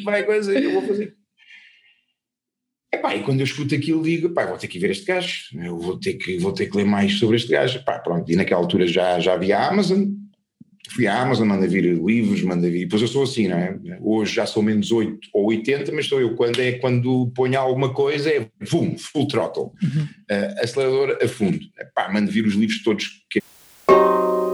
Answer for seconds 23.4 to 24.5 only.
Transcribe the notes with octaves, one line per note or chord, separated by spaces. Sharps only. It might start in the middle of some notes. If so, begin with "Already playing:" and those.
F#3 C4 D#4 G4 D#5 C6